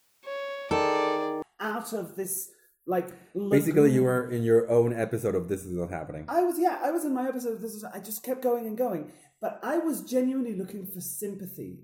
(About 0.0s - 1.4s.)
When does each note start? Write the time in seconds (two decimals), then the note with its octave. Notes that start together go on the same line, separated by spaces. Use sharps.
0.25 C#5
0.71 D#3 G#4 A4 D5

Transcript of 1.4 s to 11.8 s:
out of this like Basically, you were in your own episode of This Is Not Happening. I was yeah, I was in my episode. Of This is I just kept going and going, but I was genuinely looking for sympathy.